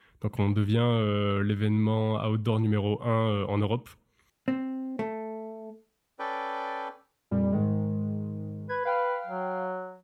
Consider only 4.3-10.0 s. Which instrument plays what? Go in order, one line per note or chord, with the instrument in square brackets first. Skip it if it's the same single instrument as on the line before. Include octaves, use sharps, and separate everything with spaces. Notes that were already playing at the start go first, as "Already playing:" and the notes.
[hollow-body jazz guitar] C4
A3
[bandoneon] C#4 A4 B4 D5 G5
[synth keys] F2 A#2 G3
G#2 D#3 G#3
[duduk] B4 [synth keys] G#6
[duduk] B4 [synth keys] F5 G5 F6
[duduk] F#3